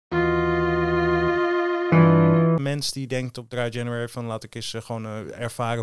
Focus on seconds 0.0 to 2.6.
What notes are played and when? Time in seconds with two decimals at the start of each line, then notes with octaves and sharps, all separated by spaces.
0.12 D#2 E3 F4 F#4 D#5
1.92 G2 E3 D4